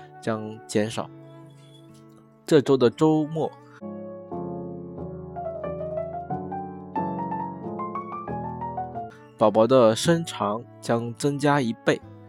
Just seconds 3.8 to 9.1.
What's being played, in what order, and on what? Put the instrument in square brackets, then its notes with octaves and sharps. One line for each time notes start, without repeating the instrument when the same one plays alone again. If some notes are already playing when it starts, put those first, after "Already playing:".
Already playing: [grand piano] G#2 F3 G#3 C#5
F2 C#3 F3 G#3
E2 C#3 F#3
F5
E5
D#5
E2 C#3 F#3 D5
D#5
D#5
E5
F5
F#2 D3 F#3 F#5
G5
F#2 C#3 E3 G#3 A5
A#5
A5
A#5
A2 F3 G#3
C6
C#6
D6
E2 B2 G#3 G#5
A5
A#5
F#5
A2 F5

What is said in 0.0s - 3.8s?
将减少。这周的周末，